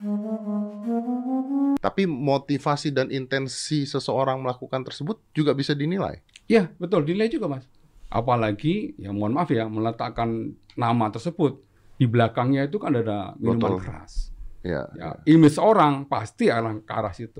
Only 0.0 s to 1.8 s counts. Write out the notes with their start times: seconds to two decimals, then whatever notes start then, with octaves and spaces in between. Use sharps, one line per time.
0.01 G#3
0.22 A3
0.43 G#3
0.84 A#3
1.04 B3
1.25 C4
1.47 C#4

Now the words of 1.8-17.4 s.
Tapi motivasi dan intensi seseorang melakukan tersebut juga bisa dinilai. Ya, betul. Dinilai juga, Mas. Apalagi, ya mohon maaf ya, meletakkan nama tersebut. Di belakangnya itu kan ada minuman Botol. keras. Ya. Ya, image orang pasti akan ke arah situ.